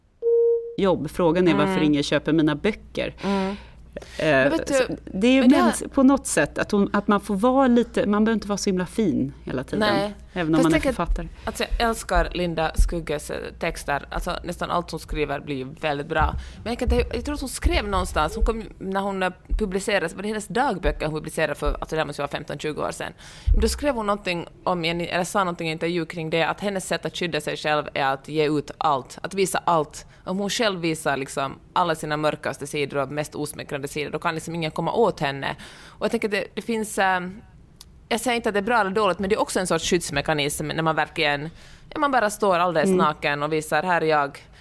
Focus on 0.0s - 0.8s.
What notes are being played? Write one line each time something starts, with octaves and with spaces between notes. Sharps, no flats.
A#4